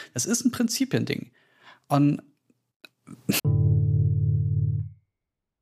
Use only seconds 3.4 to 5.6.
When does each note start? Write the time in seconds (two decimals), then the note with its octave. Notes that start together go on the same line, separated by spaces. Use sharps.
3.45 F#2 A2 D3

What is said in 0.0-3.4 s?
Das ist ein Prinzipiending. Und